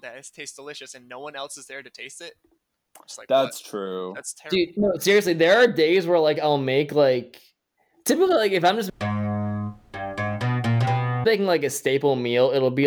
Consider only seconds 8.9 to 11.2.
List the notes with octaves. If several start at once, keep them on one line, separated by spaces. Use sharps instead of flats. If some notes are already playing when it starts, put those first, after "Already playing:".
G#2
G2
G#2
B2
A#2
C3
B2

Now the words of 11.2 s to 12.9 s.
making like a staple meal, it'll be